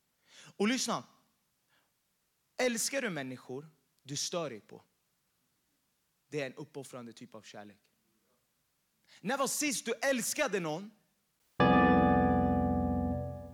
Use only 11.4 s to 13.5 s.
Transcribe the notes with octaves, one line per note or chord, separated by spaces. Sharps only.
C2 F2 B3 D5 G#5 A6